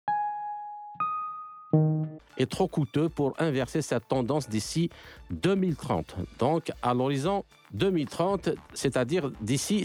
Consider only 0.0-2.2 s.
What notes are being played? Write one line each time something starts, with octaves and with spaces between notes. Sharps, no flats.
G#5
D#6
D#3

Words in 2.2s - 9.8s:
est trop coûteux pour inverser cette tendance d'ici 2030. Donc à l'horizon 2030, c'est-à-dire d'ici